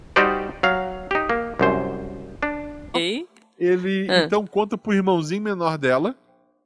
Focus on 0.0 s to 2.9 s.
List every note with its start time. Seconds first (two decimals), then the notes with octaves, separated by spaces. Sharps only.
0.16 G3 D#4 F#4 G4 C5 D5
0.63 F#3 F5
1.11 D#4 G4
1.30 A#3
1.59 C2 F#2 C5
2.43 D4